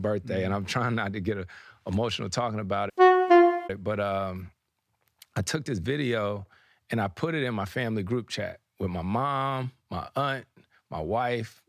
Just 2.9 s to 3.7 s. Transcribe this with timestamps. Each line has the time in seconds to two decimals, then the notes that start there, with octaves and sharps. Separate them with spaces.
3.00 F#4
3.30 F4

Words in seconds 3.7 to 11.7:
it, but um, I took this video and I put it in my family group chat with my mom, my aunt, my wife,